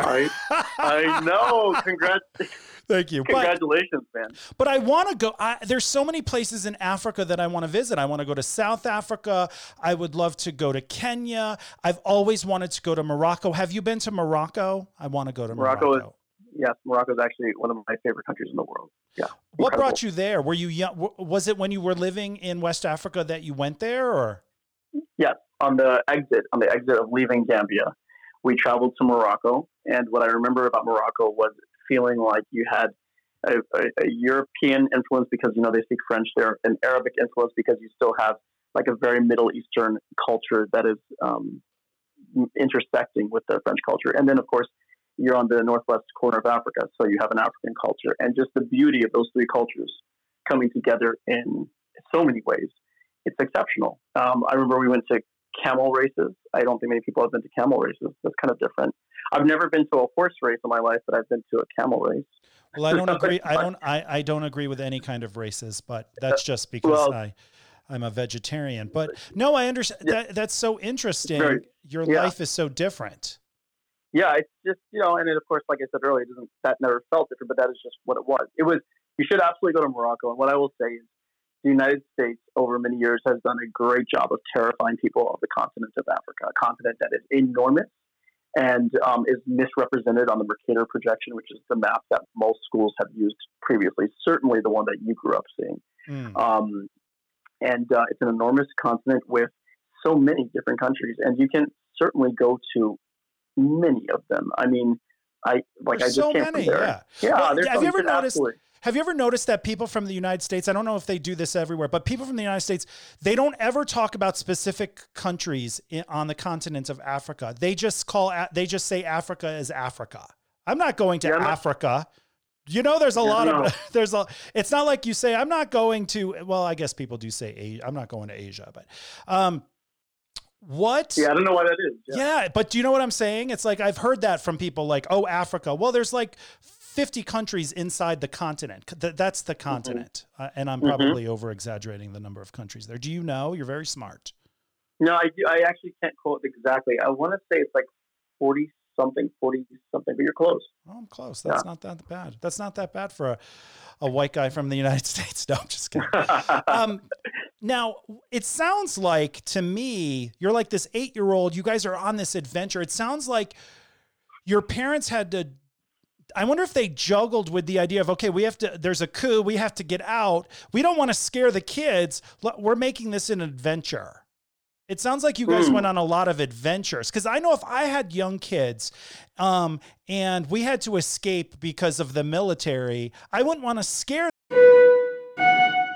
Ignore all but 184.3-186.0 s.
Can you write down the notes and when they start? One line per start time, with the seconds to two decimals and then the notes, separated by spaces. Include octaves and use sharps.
184.52 B4
185.39 F#5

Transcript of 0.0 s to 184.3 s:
Right? I know. Congrats, Thank you. But congratulations, man. But I want to go. I, there's so many places in Africa that I want to visit. I want to go to South Africa. I would love to go to Kenya. I've always wanted to go to Morocco. Have you been to Morocco? I want to go to Morocco. Morocco Yes, Morocco is actually one of my favorite countries in the world. Yeah. what brought you there? Were you young? Was it when you were living in West Africa that you went there, or Yes, on the exit, on the exit of leaving Gambia, we traveled to Morocco, and what I remember about Morocco was feeling like you had a, a, a European influence because you know they speak French there, an Arabic influence because you still have like a very Middle Eastern culture that is um, intersecting with the French culture, and then of course you're on the northwest corner of Africa, so you have an African culture, and just the beauty of those three cultures coming together in so many ways it's exceptional. Um, I remember we went to camel races. I don't think many people have been to camel races. That's kind of different. I've never been to a horse race in my life, but I've been to a camel race. Well, I don't agree. I don't. I, I don't agree with any kind of races, but that's just because Well- I. I'm a vegetarian, but no, I understand. That, that's so interesting. Very- Your yeah. life is so different. Yeah, it's just you know, and then of course, like I said earlier, it doesn't that never felt different, but that is just what it was. It was. You should absolutely go to Morocco, and what I will say is, the United States over many years has done a great job of terrifying people of the continent of Africa, a continent that is enormous and um, is misrepresented on the Mercator projection, which is the map that most schools have used previously. Certainly, the one that you grew up seeing. Mm. Um, and uh, it's an enormous continent with so many different countries, and you can certainly go to many of them. I mean, I like There's I just so came many. there. Yeah. Yeah, Well, there's have you ever noticed- absolutely- Have you ever noticed that people from the United States, I don't know if they do this everywhere, but people from the United States, they don't ever talk about specific countries in, on the continent of Africa. They just call, they just say Africa is Africa. I'm not going to Yeah, I'm not- Africa. You know, there's a Yeah, lot no. of, there's a, it's not like you say, I'm not going to, well, I guess people do say, I'm not going to Asia, but, um, what? Yeah, I don't know why that is. Yeah. Yeah, but do you know what I'm saying? It's like I've heard that from people like, "Oh, Africa." Well, there's like 50 countries inside the continent. Th- That's the continent. Uh, and I'm Mhm. probably over exaggerating the number of countries there. Do you know? You're very smart. No, I do, I actually can't quote exactly. I want to say it's like forty something, forty something, but you're close. Oh, I'm close. That's not that bad. That's not that bad for a, a white guy from the United States. No, I'm just kidding. um, now, it sounds like to me, you're like this eight year old. You guys are on this adventure. It sounds like your parents had to. I wonder if they juggled with the idea of, okay, we have to, there's a coup, we have to get out. We don't want to scare the kids. We're making this an adventure. It sounds like you guys Hmm. went on a lot of adventures. Because I know if I had young kids um, and we had to escape because of the military, I wouldn't want to scare